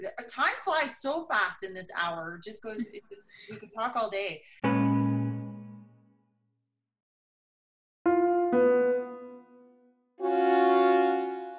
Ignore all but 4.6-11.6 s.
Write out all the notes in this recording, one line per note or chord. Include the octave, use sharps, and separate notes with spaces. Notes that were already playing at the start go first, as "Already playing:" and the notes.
A#2 G#3 C#4 B4
F4
B3
C#4 F4 F#4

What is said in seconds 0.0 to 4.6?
Uh, time flies so fast in this hour. Just goes, we could talk all day.